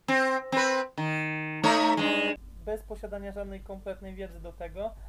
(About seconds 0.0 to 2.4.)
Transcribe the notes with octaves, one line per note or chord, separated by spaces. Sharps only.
C4
C4 B4
D#3
A3 D#4 C#5
G2 G#3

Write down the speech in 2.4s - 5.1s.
bez posiadania żadnej kompletnej wiedzy do tego,